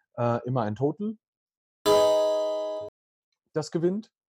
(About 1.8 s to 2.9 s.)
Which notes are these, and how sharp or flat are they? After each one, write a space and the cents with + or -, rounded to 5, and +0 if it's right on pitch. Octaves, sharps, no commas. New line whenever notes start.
D#4 +10 G#4 +0 B4 +15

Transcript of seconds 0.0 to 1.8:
äh, immer ein Total,